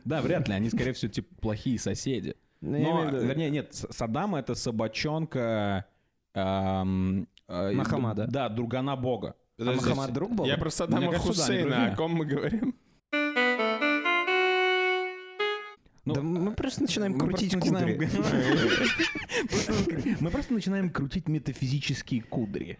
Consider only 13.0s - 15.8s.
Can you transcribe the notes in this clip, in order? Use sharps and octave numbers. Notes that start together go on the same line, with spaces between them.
D4
B3
A3
D4
F4
F#4
G#4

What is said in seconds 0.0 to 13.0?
Да, вряд ли, они, скорее всего, типа плохие соседи. Ну, Но, вернее, нет, С- Саддам— это собачонка... эм, Махамада. Да, другана бога. А Махамад друг Бога? Я про Саддама Мне кажется, да, Хусейна. друзья. О ком мы говорим?